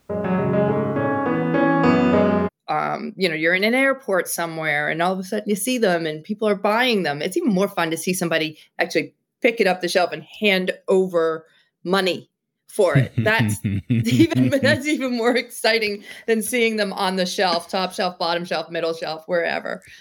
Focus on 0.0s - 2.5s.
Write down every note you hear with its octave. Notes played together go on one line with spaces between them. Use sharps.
F#2 G#3
F#3
C#3 G#3
G#3
G#2 A3
G#2 C#4
E3 B3
E3 C#4
F#2 B3
F#2 G#3